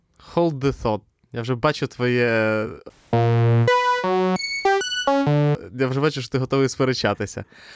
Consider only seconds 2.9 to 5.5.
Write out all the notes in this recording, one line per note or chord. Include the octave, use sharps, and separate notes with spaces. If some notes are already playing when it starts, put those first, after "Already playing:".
A#2
B4
F#3
C#7
G4
F#6
C#4
D3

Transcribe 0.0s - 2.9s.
hold the thought. Я вже бачу твоє.